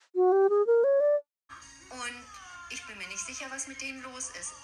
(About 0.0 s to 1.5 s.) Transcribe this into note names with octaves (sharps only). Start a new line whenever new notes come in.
F#4
G4
G#4
A#4
C#5
D5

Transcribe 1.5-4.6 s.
Und ich bin mir nicht sicher, was mit denen los ist.